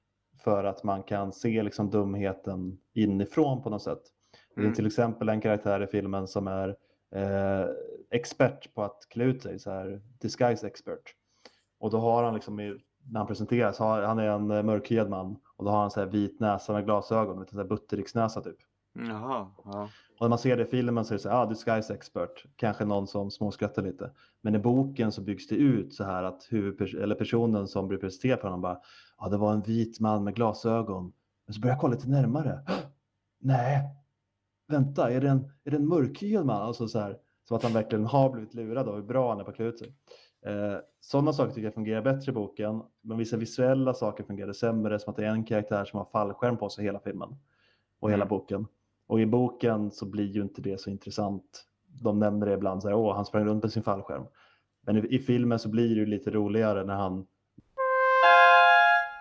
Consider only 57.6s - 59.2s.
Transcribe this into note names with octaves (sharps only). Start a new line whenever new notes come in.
C5
F5 G#5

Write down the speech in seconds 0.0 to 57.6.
för att man kan se liksom dumheten inifrån på något sätt. Det är Mm. till exempel en karaktär i filmen som är eh, expert på att klä ut sig, så här, disguise expert. Och då har han liksom, när han presenteras, har, han är en mörkhyad man och då har han så här vit näsa med glasögon, vet du, så här buttericksnäsa typ. Jaha. Ja. Och när man ser det i filmen så är det så här, ah, disguise expert, kanske någon som småskrattar lite. Men i boken så byggs det ut så här att huvudpers- eller personen som blir presenterad för honom bara, ja ah, det var en vit man med glasögon. Men så börjar jag kolla lite närmare. Nej, vänta, är det en, är det en mörkhyad man? Alltså så här, som att han verkligen har blivit lurad och hur bra han är på att klä ut sig. Eh, sådana saker tycker jag fungerar bättre i boken, men vissa visuella saker fungerar sämre, som att det är en karaktär som har fallskärm på sig hela filmen och hela Mm. boken. Och i boken så blir ju inte det så intressant. De nämner det ibland, så här, åh, han sprang runt med sin fallskärm. Men i, i filmen så blir det ju lite roligare när han